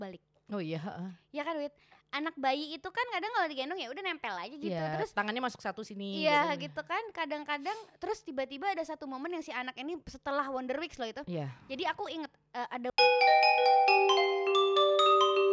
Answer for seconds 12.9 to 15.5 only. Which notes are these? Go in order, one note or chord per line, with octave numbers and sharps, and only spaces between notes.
B4 G#5
G5
D#5
G#5
B4
G5
G4 G#5
C6
F5
G4
D6
D5 D6
D#6
G4
C6
G4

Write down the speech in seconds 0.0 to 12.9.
balik oh iya. Ya kan Wit Anak bayi itu kan kadang kalau digendong ya udah nempel aja gitu Iya, Terus tangannya masuk satu sini Iya gitu kan kadang-kadang Terus tiba-tiba ada satu momen yang si anak ini setelah Wonder Weeks loh itu Iya. Jadi aku inget eh, ada